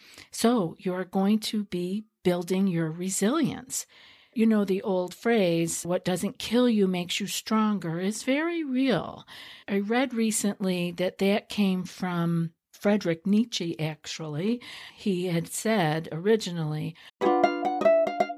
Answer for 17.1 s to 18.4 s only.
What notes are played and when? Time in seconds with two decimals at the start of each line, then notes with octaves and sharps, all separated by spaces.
17.21 D4 F4 G#4 B4 F#5
17.43 F5
17.65 F#5
17.81 D#5
17.85 E5
18.07 F5
18.20 F5